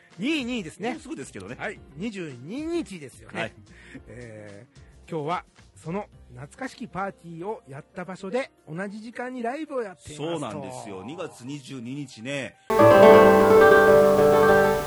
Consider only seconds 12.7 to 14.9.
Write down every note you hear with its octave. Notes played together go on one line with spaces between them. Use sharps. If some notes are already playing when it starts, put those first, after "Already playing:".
Already playing: A3 G4
A2 D4
G3 C4
A3
G2 C4
G3
G2
A4
G3 G4
G2 G4
D3 G3
G2
D3 G3
G2 A4
G4
G3
A4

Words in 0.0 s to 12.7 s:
？22ですねもう。すぐですけどねはい、22日ですよね。はいえー今日は、その懐かしきパーティーをやった場所で、同じ時間にライブをやっています。とそうなんですよ。2月22日ね。